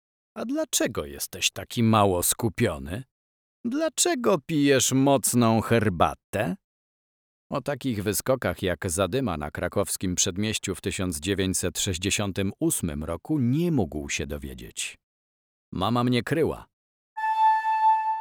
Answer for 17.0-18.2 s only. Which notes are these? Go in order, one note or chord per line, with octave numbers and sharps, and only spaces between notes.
A5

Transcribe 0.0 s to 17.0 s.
a dlaczego jesteś taki mało skupiony? Dlaczego pijesz mocną herbatę? O takich wyskokach jak zadyma na krakowskim przedmieściu w 1968 roku nie mógł się dowiedzieć. Mama mnie kryła.